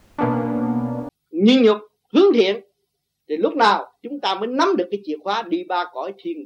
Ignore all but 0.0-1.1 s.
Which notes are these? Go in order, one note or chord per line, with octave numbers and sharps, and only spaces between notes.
B2 A#3 B3 C#4 D4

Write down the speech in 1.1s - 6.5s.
Nhịn nhục, hướng thiện, thì lúc nào chúng ta mới nắm được cái chìa khóa đi ba cõi thiên